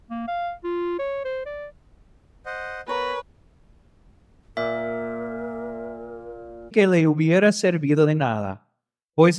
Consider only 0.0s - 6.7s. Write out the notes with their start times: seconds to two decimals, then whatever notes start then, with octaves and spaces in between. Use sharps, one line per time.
0.10 A#3
0.28 F5
0.64 F4
0.99 C#5
1.25 C5
1.46 D5
2.46 C5 D#5 F#5
2.88 B3 A#4 B4 C#5 G#5 A#5
4.57 A#2 A#4 E5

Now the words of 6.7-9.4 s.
que le hubiera servido de nada, pues